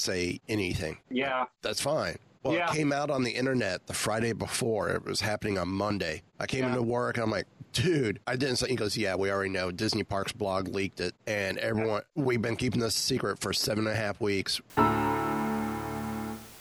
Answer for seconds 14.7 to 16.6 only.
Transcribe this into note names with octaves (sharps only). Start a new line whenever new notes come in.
D2 A2 A#5 B5 E6